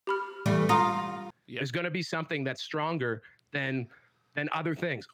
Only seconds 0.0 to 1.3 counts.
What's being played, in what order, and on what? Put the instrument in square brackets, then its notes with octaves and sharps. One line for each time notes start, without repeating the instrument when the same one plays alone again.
[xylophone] G4 B5 F6
[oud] E3 G3 A3
[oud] F4 [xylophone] A#5 D#6 A#6